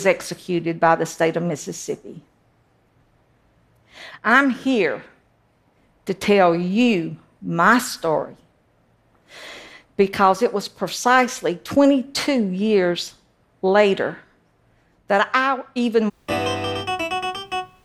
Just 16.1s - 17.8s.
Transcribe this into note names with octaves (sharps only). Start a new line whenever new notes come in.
G2 E3 B3 D5
C5
G4
G4
F#4
E4
F#4
F#4
G4
F#4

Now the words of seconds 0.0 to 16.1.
executed by the state of Mississippi. I'm here to tell you my story because it was precisely 22 years later that I even